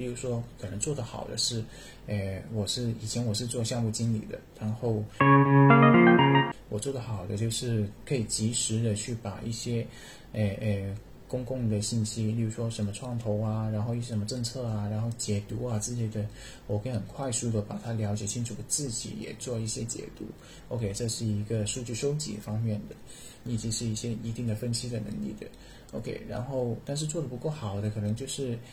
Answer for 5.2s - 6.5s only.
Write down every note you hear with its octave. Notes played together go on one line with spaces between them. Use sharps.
C#3 C#5
C#3
A#3 F5
D#5
F3 F5
G5
C#3 A#5
A#5